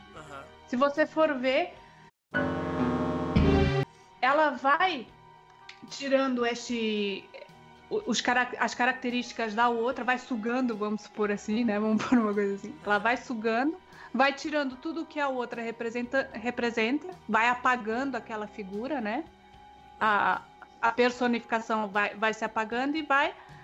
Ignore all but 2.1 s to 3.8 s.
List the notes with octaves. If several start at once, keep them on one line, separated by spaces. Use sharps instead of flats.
G#1 F2 D#3 F#6
B2
F#1 D#2 C#3 G#3 G4